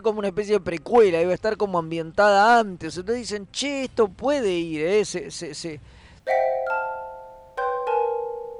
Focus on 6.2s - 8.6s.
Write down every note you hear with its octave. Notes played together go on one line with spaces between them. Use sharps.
C5 D#5 E5 F#5 G5 B6
A5 F6
B4 C#5 G5 C6 G6
A#4 B4 G#5 A5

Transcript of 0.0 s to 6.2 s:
como una especie de precuela, iba a estar como ambientada antes. Entonces dicen, che, esto puede ir, eh, se, se, se,